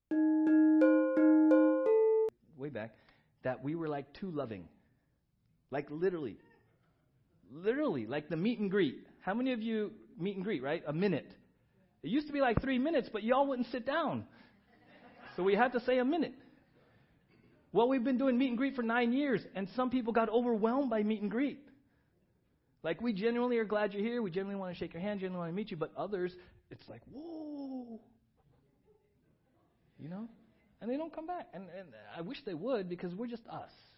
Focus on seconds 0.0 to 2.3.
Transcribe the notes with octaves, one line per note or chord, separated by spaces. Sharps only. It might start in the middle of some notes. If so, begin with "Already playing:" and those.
D#4
D#4
C5
D#4
C5
A4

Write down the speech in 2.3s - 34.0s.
way back, that we were like too loving. Like literally. Literally, like the meet and greet. How many of you meet and greet, right? A minute. It used to be like three minutes, but y'all wouldn't sit down. So we had to say a minute. Well, we've been doing meet and greet for nine years, and some people got overwhelmed by meet and greet. Like, we genuinely are glad you're here. We genuinely want to shake your hand, genuinely want to meet you. But others, it's like, whoa, you know? And they don't come back. And, and I wish they would because we're just us.